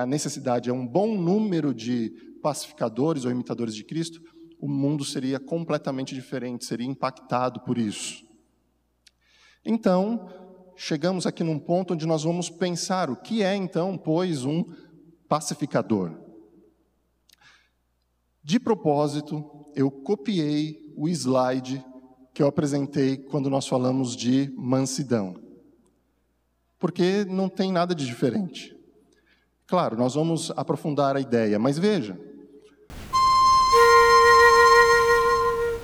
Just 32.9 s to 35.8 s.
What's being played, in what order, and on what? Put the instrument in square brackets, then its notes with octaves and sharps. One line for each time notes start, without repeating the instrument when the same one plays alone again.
[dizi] C6
[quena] A#4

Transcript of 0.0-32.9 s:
a necessidade é um bom número de pacificadores ou imitadores de Cristo, o mundo seria completamente diferente, seria impactado por isso. Então, chegamos aqui num ponto onde nós vamos pensar o que é então, pois, um pacificador. De propósito, eu copiei o slide que eu apresentei quando nós falamos de mansidão. Porque não tem nada de diferente. Claro, nós vamos aprofundar a ideia, mas veja: